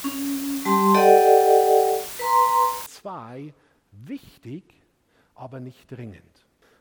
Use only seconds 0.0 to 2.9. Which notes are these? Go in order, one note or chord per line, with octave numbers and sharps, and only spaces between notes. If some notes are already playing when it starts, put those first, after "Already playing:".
C#4
G3 G4 A5 C6
G4 A4 D5 D#5 F#5 G5
B4 A#5 C6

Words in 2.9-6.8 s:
2 wichtig, aber nicht dringend.